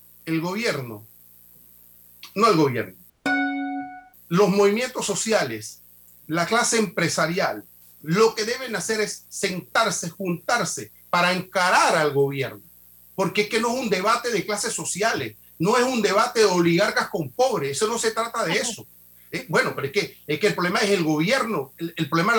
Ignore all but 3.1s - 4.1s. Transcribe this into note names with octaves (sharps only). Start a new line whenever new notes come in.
C#4 F#5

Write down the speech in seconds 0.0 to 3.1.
el gobierno, no el gobierno,